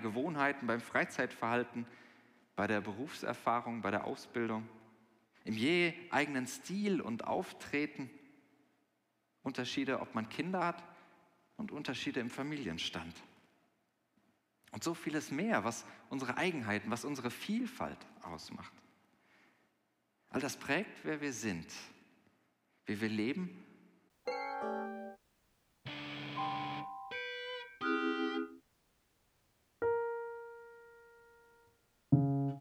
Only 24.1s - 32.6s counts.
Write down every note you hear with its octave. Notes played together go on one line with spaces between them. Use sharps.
C#4 A4 B4 G5 C7 C#7
A3 G4 D5
C#2 D4
G5 B5 C6
B4 G6 C#7 D7
C4 E4 G4 G#4 D#6 F6 F#6
A#4
C#3